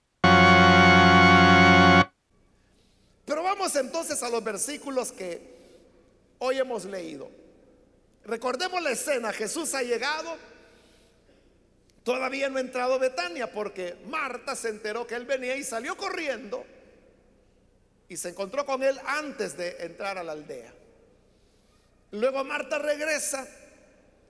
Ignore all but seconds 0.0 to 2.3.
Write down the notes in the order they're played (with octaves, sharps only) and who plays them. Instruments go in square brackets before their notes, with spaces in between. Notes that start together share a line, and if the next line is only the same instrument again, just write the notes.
[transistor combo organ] F#2 F3 C#4 F#5 C#6